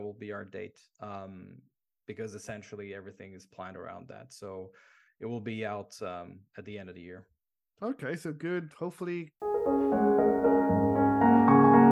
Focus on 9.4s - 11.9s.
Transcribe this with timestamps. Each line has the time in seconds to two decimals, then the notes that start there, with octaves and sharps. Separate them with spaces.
9.42 G#4
9.54 A#4
9.66 C#4 G#4 C#5
9.92 G#3 C#5 F#5
10.18 G#3 A#4 D#5
10.43 C#4 A#4 D#5
10.69 G#2
10.95 C#4
11.21 A#3 F#5 A#5
11.48 C#3 G#5 C#6
11.64 G#5
11.73 A#3 F#5 A#5